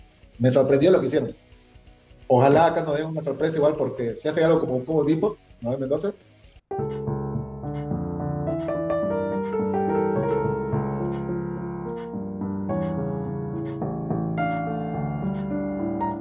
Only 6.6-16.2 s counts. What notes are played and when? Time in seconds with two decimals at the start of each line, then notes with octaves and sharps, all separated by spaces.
6.71 G4
6.78 C#2 A4
7.07 C#2
7.34 C#2
7.63 D3
7.91 F2
8.19 D3
8.47 E3 E5
8.68 D5
8.75 E3
8.90 D5
9.03 G2
9.10 A#4
9.32 G3 A#4
9.53 A4
9.59 G2
9.74 G4
9.87 E3 A#4
9.95 A4
10.16 C#2 C#5
10.23 A#4
10.31 A4
10.38 A#4
10.44 C#2
10.72 C#2
11.00 F3
11.29 F3
11.57 F3
11.85 A#3
12.14 G2
12.41 G2
12.69 E2 C#5
12.97 C#3
13.26 C#3
13.53 A2
13.82 A1
14.11 A1
14.38 D4 F5
14.67 A3
14.94 D2
15.22 G3
15.50 D4
15.79 A2
16.01 A#5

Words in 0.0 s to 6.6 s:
me sorprendió lo que hicieron. Ojalá acá nos den una sorpresa igual porque si hace algo como como Vipo, ¿no? Mendoza,